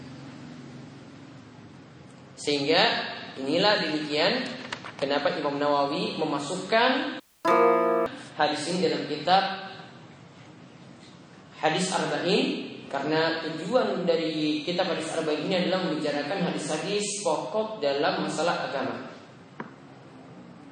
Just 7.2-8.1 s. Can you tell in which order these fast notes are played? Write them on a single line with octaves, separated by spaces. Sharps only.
E4 F3 A#3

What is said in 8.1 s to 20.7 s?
hadis ini dalam kitab hadis arba'in karena tujuan dari kitab hadis arba'in ini adalah membicarakan hadis-hadis pokok dalam masalah agama.